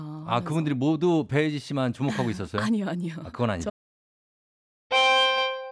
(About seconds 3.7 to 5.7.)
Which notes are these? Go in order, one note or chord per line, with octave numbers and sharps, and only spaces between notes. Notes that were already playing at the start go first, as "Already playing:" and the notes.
C5 G5